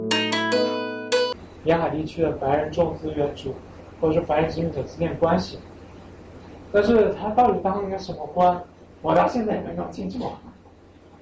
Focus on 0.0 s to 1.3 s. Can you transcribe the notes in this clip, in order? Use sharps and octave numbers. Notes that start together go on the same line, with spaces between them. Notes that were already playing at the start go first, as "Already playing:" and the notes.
Already playing: A2 F#3 A3
D#4
E4
B3 D#4 A4 B4 D#5
B4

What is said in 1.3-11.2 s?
沿海地区的白人种植园主或者是白人殖民者之间的关系。但是他到底当了一个什么官，我到现在也没搞清楚。